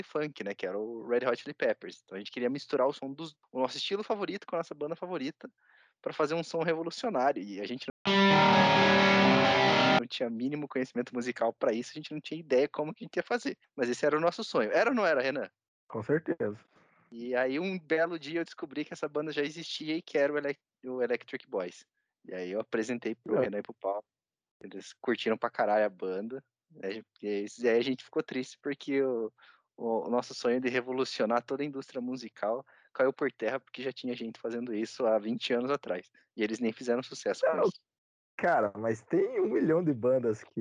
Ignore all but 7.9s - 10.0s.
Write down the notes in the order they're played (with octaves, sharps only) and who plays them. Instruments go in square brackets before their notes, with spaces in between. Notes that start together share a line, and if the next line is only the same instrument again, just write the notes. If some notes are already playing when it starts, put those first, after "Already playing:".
[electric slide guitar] G3
D#3
C#4
G3
C#4
C3
G3
D#3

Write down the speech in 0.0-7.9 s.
funk, né, que era o Red Hot Chili Peppers. Então a gente queria misturar o som do nosso estilo favorito com a nossa banda favorita para fazer um som revolucionário. E a gente